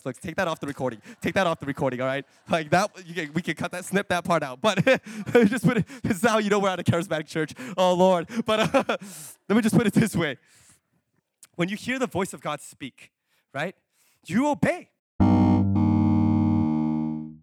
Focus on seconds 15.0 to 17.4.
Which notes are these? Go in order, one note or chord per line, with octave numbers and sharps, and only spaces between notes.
B1 G2
D#2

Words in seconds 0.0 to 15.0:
Look, take that off the recording. Take that off the recording, all right? Like that, can, we can cut that, snip that part out. But just put it, is how you know we're at a charismatic church. Oh, Lord. But uh, let me just put it this way. When you hear the voice of God speak, right, you obey.